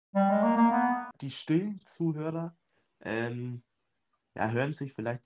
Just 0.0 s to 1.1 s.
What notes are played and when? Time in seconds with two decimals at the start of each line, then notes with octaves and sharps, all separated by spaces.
0.15 G3
0.30 G#3
0.43 A#3
0.57 A#3
0.72 B3